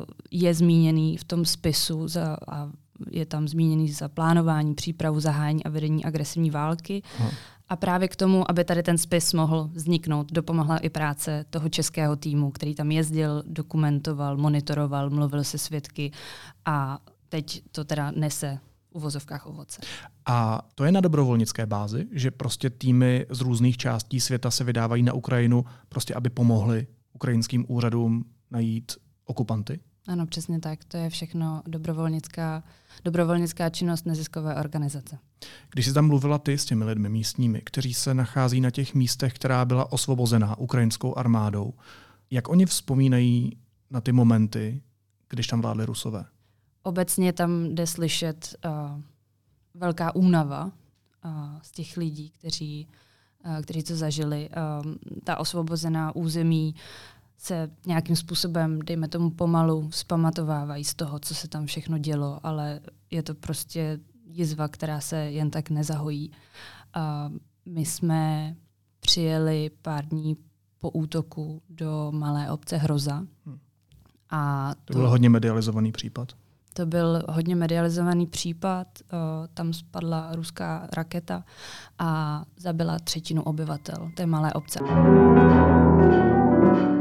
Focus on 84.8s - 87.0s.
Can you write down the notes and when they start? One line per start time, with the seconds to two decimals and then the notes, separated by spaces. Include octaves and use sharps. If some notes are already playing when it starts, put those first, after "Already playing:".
Already playing: C#3
84.89 E2
84.96 C#4
85.05 G3 B3
85.15 B3
85.20 E2
85.26 A#3
85.36 E2 B3
85.47 C#4
85.51 E1 B3
85.57 C#4
85.68 C#3 B3
85.83 G3
85.99 G3 F#4
86.10 F#4
86.15 A#2
86.20 F#4
86.30 B3 G4
86.41 F#4
86.46 D4 E4
86.62 D3 F#3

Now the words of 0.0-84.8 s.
je zmíněný v tom spisu za, a je tam zmíněný za plánování, přípravu, zahájení a vedení agresivní války. Aha. A právě k tomu, aby tady ten spis mohl vzniknout, dopomohla i práce toho českého týmu, který tam jezdil, dokumentoval, monitoroval, mluvil se svědky a teď to teda nese uvozovkách ovoce. A to je na dobrovolnické bázi, že prostě týmy z různých částí světa se vydávají na Ukrajinu, prostě aby pomohli ukrajinským úřadům najít okupanty? Ano, přesně tak. To je všechno dobrovolnická, dobrovolnická činnost neziskové organizace. Když jsi tam mluvila ty s těmi lidmi místními, kteří se nachází na těch místech, která byla osvobozená ukrajinskou armádou, jak oni vzpomínají na ty momenty, když tam vládli Rusové? Obecně tam jde slyšet uh, velká únava uh, z těch lidí, kteří, uh, kteří to zažili. Uh, ta osvobozená území uh, se nějakým způsobem, dejme tomu pomalu, zpamatovávají z toho, co se tam všechno dělo, ale je to prostě jizva, která se jen tak nezahojí. A my jsme přijeli pár dní po útoku do malé obce Hroza. Hmm. A to, to byl hodně medializovaný případ. To byl hodně medializovaný případ. Uh, tam spadla ruská raketa a zabila třetinu obyvatel té malé obce.